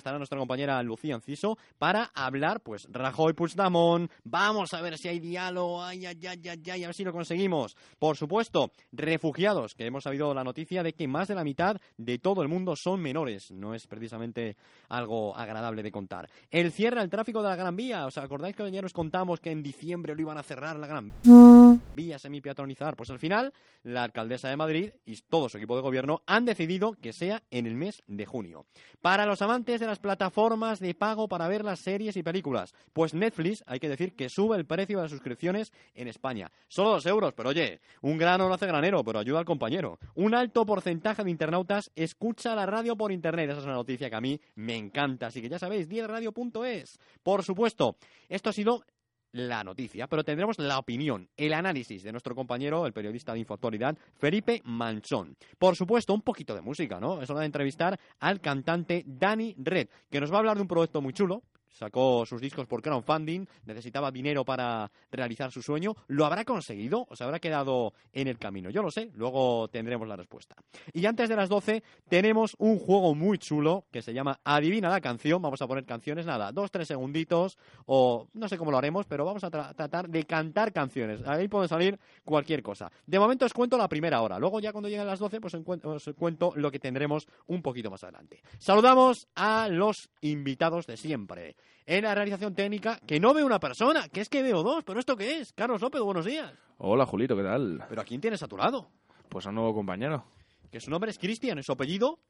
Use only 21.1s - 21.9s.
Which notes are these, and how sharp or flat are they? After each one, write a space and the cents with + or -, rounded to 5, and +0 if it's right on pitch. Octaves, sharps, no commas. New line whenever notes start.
B3 -40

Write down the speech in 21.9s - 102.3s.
Vía, semi-peatonizar? Pues al final, la alcaldesa de Madrid y todo su equipo de gobierno han decidido que sea en el mes de junio. Para los amantes de las plataformas de pago para ver las series y películas, pues Netflix, hay que decir que sube el precio de las suscripciones en España. Solo dos euros, pero oye, un grano no hace granero, pero ayuda al compañero. Un alto porcentaje de internautas escucha la radio por internet. Esa es una noticia que a mí me encanta. Así que ya sabéis, 10radio.es. Por supuesto, esto ha sido la noticia, pero tendremos la opinión, el análisis de nuestro compañero, el periodista de Infoactualidad, Felipe Manchón. Por supuesto, un poquito de música, ¿no? Es hora de entrevistar al cantante Dani Red, que nos va a hablar de un proyecto muy chulo, sacó sus discos por crowdfunding, necesitaba dinero para realizar su sueño. ¿Lo habrá conseguido o se habrá quedado en el camino? Yo lo sé, luego tendremos la respuesta. Y antes de las 12 tenemos un juego muy chulo que se llama Adivina la canción. Vamos a poner canciones, nada, dos, tres segunditos o no sé cómo lo haremos, pero vamos a tra- tratar de cantar canciones. Ahí puede salir cualquier cosa. De momento os cuento la primera hora. Luego ya cuando lleguen las 12 pues os cuento lo que tendremos un poquito más adelante. Saludamos a los invitados de siempre. En la realización técnica, que no veo una persona, que es que veo dos, pero ¿esto qué es? Carlos López, buenos días. Hola, Julito, ¿qué tal? Pero ¿a quién tienes a tu lado? Pues a un nuevo compañero. Que su nombre es Cristian, es su apellido.